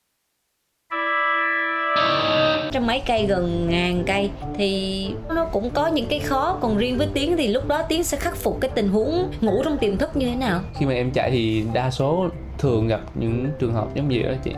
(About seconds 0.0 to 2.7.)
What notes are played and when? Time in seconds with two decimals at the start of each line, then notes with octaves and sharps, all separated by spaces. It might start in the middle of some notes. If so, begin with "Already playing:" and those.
0.91 E4 D5 E5
1.96 D#4 C#5